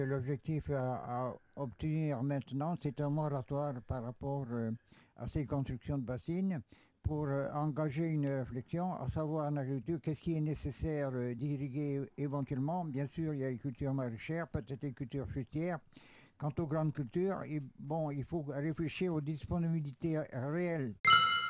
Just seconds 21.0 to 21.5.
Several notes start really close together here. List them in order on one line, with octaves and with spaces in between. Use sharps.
C7 E6 F#7 F6